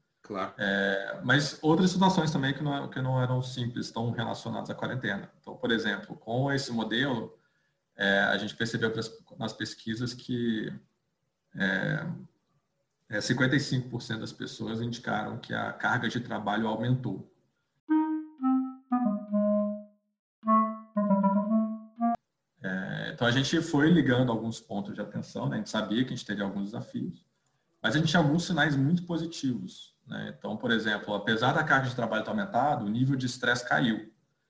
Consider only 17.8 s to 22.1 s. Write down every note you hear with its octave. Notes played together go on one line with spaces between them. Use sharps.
D#4
C4
B3
G#3
G#3
A3
G#3
G3
G3
G#3
A3
A#3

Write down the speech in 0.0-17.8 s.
Claro. É, mas outras situações também que não, que não eram simples, estão relacionadas à quarentena. Então, por exemplo, com esse modelo, é, a gente percebeu nas pesquisas que é, é, 55% das pessoas indicaram que a carga de trabalho aumentou.